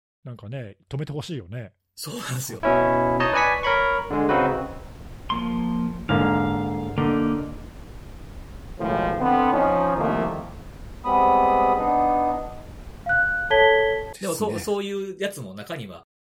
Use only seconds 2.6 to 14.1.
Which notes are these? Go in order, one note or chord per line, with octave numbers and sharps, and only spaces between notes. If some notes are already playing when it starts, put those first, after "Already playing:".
B2 C#4 E4
D#4 C#5 D#5 A5
B4 D5 G#5 C#6 B6
A#4 C#5 B5 C#6
D3 G#3
C#3 C4 D#4 F#4 B4
F3 A#3 C6
G#2 D3 A#3 F5
D3 A#3 D#4
B1 A2 D#3 F3 G#3
D3 B3 C4
F3 C#4 D#4
C2 D#3 F3 A3 A#3
G3 G#3 B3 C4 B5 D#6
B3 D4 D#4
F5 F#6
A4 C#5 A5 G#6 B6 G7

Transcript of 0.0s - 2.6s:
なんかね、止めてほしいよね。そうなんですよ。